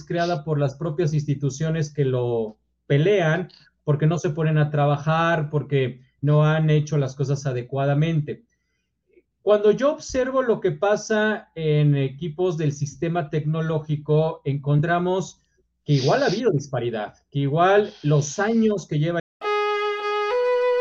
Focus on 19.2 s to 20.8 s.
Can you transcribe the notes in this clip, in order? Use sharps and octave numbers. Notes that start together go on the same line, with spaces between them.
G#4
G#4
B4